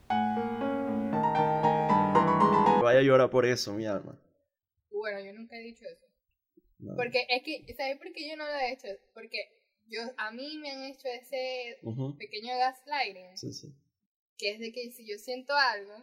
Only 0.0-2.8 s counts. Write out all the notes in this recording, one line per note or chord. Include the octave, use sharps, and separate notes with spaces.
A2 F#5 G#5
A#3
C#4
A2
D#3 A5
A#5
D#3 G5 A5
D#3 G#5 A#5
G2 A5 B5
E3 A#5 C6
B5 C#6
G#3 A#5 C6
A5 B5
B3 G#5 A#5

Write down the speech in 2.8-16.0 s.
vaya a llorar por eso, mi alma. Bueno, yo nunca he dicho eso. No. Porque es que, ¿sabes por qué yo no lo he hecho? Porque yo, a mí me han hecho ese pequeño gaslighting, Sí, sí. que es de que si yo siento algo,